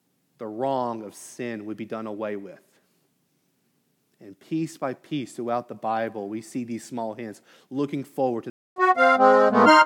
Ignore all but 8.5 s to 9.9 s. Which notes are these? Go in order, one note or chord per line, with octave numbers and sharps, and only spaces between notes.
F#4
C4 F5
G#3 C4
A#2 G#3 A3 B3
D#4 C6 F6